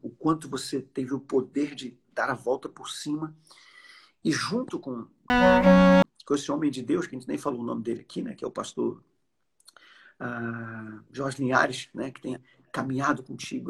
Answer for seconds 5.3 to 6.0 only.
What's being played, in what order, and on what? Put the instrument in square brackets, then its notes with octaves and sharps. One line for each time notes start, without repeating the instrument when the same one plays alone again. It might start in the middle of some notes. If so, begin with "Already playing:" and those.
Already playing: [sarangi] B3
[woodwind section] F#3
[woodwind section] F#3 [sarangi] C#4